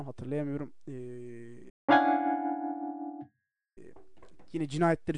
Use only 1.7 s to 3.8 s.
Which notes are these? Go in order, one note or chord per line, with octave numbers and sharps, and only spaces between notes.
C#4 D4 E4 F5 F#5 G#5